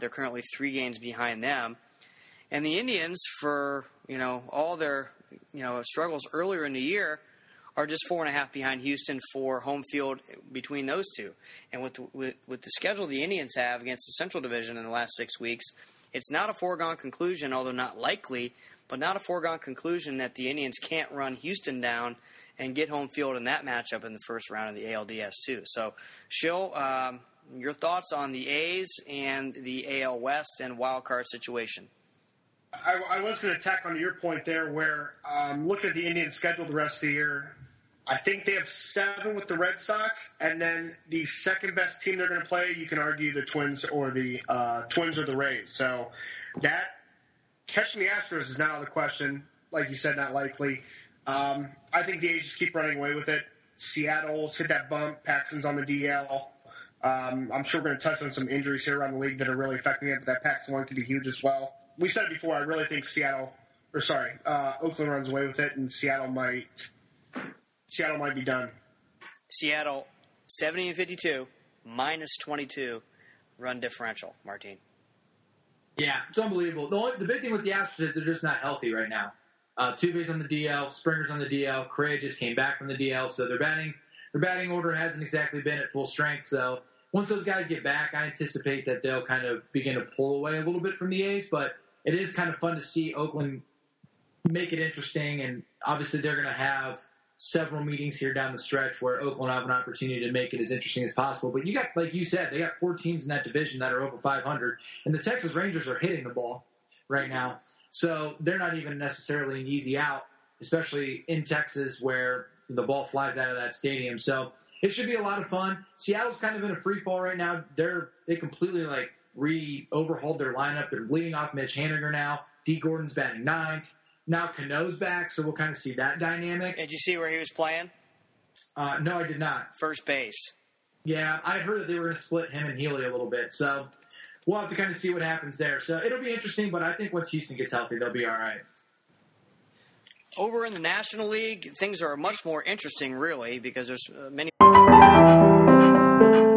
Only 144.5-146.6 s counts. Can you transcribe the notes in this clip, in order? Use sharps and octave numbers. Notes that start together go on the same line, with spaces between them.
G3 C6
B5
E2
A5
G5
E3 E5
G3
C4
C4
A3